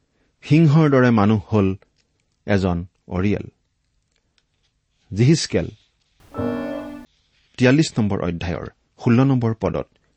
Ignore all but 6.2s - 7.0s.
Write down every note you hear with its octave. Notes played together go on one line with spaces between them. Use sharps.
G1 C#4 D4 A#4 E6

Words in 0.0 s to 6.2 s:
সিংহৰ দৰে মানুহ হ'ল এজন অৰিয়েল। জিহিচকেল